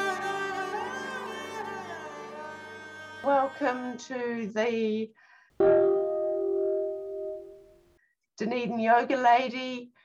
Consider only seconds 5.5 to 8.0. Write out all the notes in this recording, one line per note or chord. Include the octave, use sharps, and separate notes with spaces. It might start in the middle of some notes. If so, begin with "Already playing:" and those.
F4 G4 D#5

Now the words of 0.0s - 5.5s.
Welcome to the